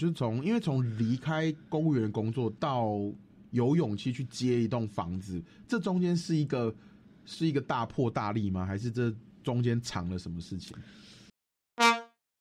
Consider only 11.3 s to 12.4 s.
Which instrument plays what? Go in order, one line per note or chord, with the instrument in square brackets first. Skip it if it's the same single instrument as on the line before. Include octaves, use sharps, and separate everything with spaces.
[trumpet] A#3